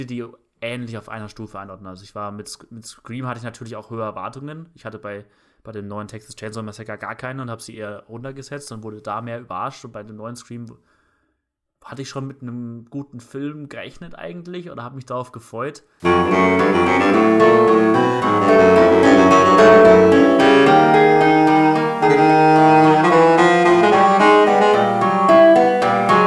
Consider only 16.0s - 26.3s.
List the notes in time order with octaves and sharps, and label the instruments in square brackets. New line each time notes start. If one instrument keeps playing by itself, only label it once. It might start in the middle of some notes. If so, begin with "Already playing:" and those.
[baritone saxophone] F2 [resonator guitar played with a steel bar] F#3
[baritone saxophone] G2
[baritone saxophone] F#2 [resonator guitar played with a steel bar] A3
[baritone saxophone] G2 [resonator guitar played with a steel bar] F#3
[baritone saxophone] F2
[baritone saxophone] F#2 [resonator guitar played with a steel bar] C4
[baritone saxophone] G2
[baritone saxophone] A2 [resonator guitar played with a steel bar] F#3
[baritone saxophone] A#2 [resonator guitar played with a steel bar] A3
[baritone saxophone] A2 [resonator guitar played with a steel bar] F#3
[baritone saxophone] B2 [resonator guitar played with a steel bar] C4
[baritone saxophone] G#2 [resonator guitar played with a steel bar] F#3
[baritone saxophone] G2
[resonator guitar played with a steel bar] A3
[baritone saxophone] F#2
[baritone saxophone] F2 [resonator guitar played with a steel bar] E4
[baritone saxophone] F#2
[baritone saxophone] G2 [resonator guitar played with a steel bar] C#4
[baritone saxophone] F#2
[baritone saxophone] F#2 [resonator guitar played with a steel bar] F#3
[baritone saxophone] G2
[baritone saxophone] G#2 [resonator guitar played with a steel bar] A3
[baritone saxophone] G2
[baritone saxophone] F#2 [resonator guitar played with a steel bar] E4
[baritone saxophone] G2 [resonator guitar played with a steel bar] C#4
[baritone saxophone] C#3 [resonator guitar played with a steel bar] G3
[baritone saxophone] D#3 [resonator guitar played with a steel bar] A#3
[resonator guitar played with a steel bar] G#4
D#4
G3
A#3
[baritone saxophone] D#3 [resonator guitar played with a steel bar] G#4
[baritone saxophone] D3
D#3
[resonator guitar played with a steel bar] D#4
A2
F#3
[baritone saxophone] F3
[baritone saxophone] E3 [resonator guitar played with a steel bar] D#4
[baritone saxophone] F3 [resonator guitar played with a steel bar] B3
[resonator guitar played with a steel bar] A2 [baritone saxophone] F3
[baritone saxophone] G#3
[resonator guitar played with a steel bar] F#3 [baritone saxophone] G3
[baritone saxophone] G#3 [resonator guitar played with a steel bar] D#4
[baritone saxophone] G3 [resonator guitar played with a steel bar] B3
[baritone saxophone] G#3
[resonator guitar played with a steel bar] A#2 [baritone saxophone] G3
[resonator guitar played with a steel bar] F#3
E4
B3
[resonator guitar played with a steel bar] A#2 [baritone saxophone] G3
[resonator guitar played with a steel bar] F#3 [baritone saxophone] G#3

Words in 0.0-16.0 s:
die ähnlich auf einer Stufe einordnen. Also ich war mit, mit Scream hatte ich natürlich auch höhere Erwartungen. Ich hatte bei, bei dem neuen Texas Chainsaw Massacre gar keine und habe sie eher runtergesetzt und wurde da mehr überrascht. Und bei dem neuen Scream hatte ich schon mit einem guten Film gerechnet eigentlich oder habe mich darauf gefreut.